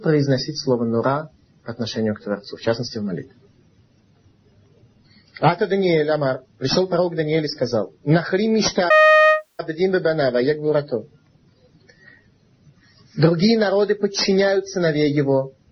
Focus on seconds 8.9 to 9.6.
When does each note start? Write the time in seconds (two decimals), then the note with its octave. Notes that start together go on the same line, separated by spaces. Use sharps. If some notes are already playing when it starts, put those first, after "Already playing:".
Already playing: D#5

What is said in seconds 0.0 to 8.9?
произносить слово Нура по отношению к Творцу, в частности в молитве. Ата Даниэль Амар, пришел пророк Даниэль и сказал, Нахрим мишта